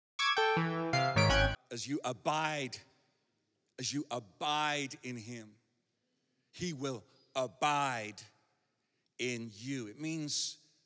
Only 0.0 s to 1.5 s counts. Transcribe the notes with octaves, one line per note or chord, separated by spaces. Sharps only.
C#6 D6 E6 G#6
A4 G5
E3
C3 F5 C7
G#2 D#3 C#5 B6 D7
G#1 C#4 G5 F#6 G#6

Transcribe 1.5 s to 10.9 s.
as you abide, as you abide in Him, He will abide in you. It means